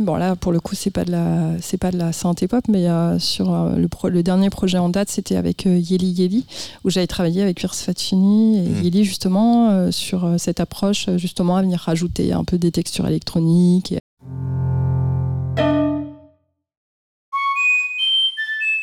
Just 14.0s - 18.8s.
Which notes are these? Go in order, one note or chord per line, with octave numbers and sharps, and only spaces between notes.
F2 C3
D4 D#5 E5
C#6
D#7
G7
A6
E7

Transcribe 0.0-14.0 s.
Bon là, pour le coup, c'est pas de la, c'est pas de la synthé pop, mais euh, sur le, pro- le dernier projet en date, c'était avec Yeli Yeli, où j'avais travaillé avec Pierce Faccini et Mhm. Yeli justement sur cette approche justement à venir rajouter un peu des textures électroniques et